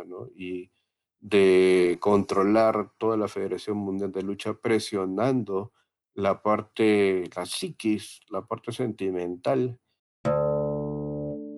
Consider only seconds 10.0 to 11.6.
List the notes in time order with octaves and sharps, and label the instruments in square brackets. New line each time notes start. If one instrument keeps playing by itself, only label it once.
[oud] D2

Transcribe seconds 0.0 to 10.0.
¿no? Y de controlar toda la Federación Mundial de Lucha presionando la parte, la psiquis, la parte sentimental